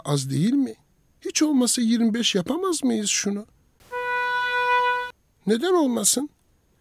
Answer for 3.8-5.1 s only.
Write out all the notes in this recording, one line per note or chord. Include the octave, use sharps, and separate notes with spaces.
B4